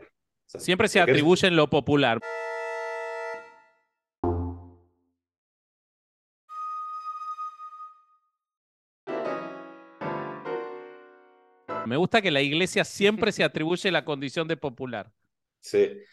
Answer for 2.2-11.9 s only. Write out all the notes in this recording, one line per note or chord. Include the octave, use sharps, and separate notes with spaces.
A#4 E5 A5
F2
D#6
A#3 C4 D4 E4 F#4 G4
E3 F#3 C#4 D#5
D3 F3 G3 A3 B3 C#4
C4 D4 F#4 A#4 C5
A1 D4 B4 E5 E6